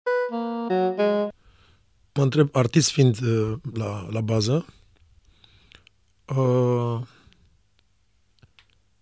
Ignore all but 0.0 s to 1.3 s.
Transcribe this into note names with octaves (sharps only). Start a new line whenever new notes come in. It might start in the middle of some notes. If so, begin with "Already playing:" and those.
B4
A#3
F#3
G#3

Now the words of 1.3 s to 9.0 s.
mă întreb, artist fiind uh, la, la bază, uh,